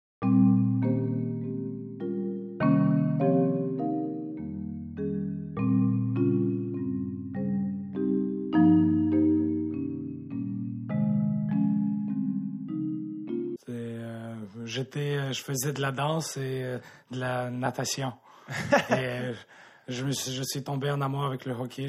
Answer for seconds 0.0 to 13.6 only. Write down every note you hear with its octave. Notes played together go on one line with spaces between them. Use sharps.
A#2 G3 C4
D#3 A#3 C#4 G4 C5
G#3 C4 G4
G3 C#4 F4 A#4
C3 D#3 G3 A#3 C#4
F3 C4 G4 C#5 F5
A#3 D#4 A#4 F5
F2 D#3 G3 A#3
D#3 G3 C#4 G#4
A#2 G3 C4
C#3 G3 C#4 F4
G2 G3 C4
C#3 G3 C#4 G#4 C5
G3 C4 D#4 G4
G2 F3 A#3 D#4
A#3 D#4 G4 C5
C3 D#3 A#3 C#4
A#2 G3 A#3 C#4
C3 D#3 G#3
F3 G#3 C#4
D#3 G3 C4
C#3 F3 G#3 D#4
A#3 C#4 F4